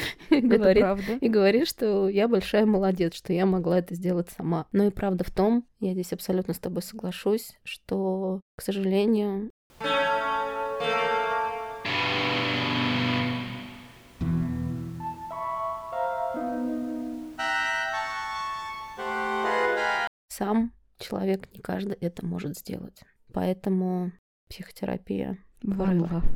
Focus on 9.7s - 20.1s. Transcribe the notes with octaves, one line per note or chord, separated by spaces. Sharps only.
A3 C#4
A3 A#3
G2 B2
E2 B2 E3
A5
E5 B5 C#6
C5 E5 F5 A#5
B3 D#4
E5 G5 A#5 E6 F#6
A5 C#6
A3 G4 C5 F#5
F4 G#4 B4 D#5 F#5 C6
F5 G5 G#5 A#5 B5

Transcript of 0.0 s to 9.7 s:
и говорит, и говорит, что я большая молодец, что я могла это сделать сама. Но и правда в том, я здесь абсолютно с тобой соглашусь, что, к сожалению,